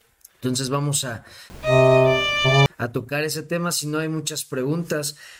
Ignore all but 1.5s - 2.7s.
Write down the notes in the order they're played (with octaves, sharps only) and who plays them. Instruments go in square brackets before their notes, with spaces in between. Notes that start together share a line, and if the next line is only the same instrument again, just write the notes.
[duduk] C3 [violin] D#5
[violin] D5
[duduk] C3
C#3